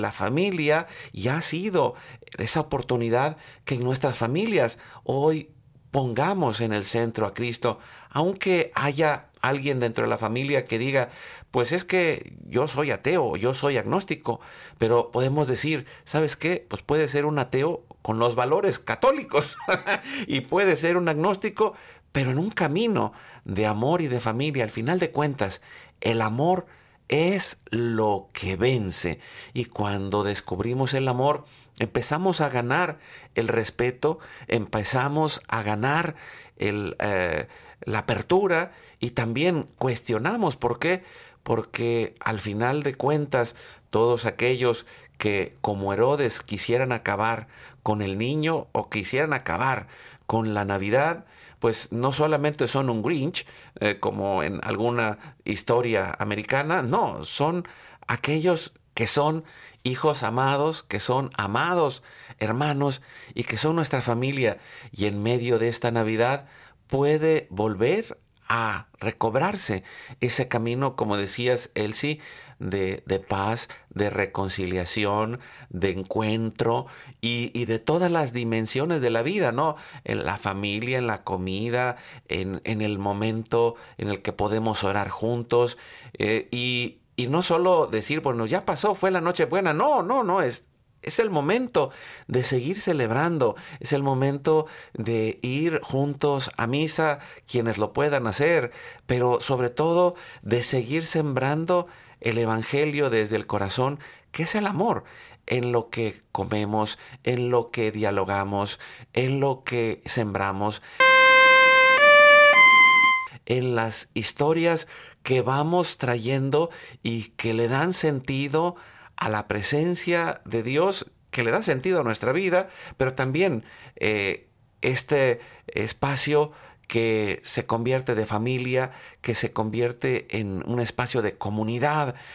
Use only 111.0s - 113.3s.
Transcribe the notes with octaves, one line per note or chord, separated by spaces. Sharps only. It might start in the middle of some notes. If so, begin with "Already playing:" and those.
Already playing: C5
D5
C6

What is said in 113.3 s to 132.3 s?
en las historias que vamos trayendo y que le dan sentido a la presencia de Dios que le da sentido a nuestra vida, pero también eh, este espacio que se convierte de familia, que se convierte en un espacio de comunidad,